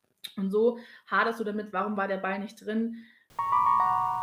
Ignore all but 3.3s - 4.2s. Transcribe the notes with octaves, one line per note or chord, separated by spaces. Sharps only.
A#5 C#6
B5 D6
A#5 C#6
F#5 A#5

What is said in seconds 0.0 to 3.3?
Und so haderst du damit, warum war der Ball nicht drin?